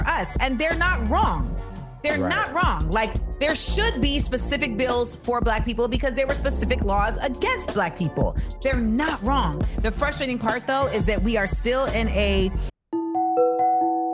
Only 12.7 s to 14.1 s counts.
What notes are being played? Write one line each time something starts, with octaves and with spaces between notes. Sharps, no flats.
E4
F#5
B4
F#5
E4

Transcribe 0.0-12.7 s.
us. And they're not wrong. They're Right. not wrong. Like there should be specific bills for black people because there were specific laws against black people. They're not wrong. The frustrating part though is that we are still in a